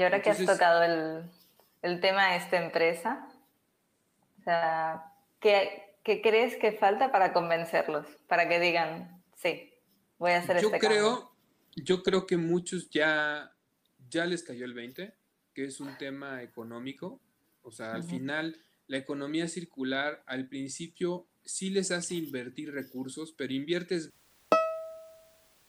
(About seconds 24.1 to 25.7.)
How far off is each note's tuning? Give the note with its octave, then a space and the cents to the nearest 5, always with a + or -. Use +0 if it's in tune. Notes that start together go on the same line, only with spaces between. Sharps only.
E5 -35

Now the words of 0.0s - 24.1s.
ahora que has tocado el, el tema de esta empresa, o sea, ¿qué, crees que falta para convencerlos? Para que digan, sí, voy a hacer yo este creo, Yo creo que muchos ya, ya les cayó el 20, que es un tema económico. O sea, al final, la economía circular al principio sí les hace invertir recursos, pero inviertes